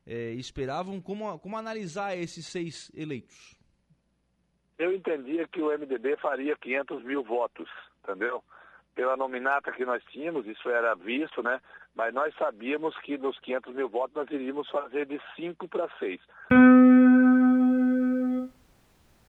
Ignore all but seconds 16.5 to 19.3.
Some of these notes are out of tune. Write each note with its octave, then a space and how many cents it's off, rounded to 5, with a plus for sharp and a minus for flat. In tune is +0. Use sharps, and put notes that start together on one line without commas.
B3 +45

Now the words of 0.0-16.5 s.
esperavam? Como, como analisar esses seis eleitos? Eu entendia que o MDB faria 500 mil votos, entendeu? Pela nominata que nós tínhamos, isso era visto, né? Mas nós sabíamos que nos 500 mil votos nós iríamos fazer de 5 para 6.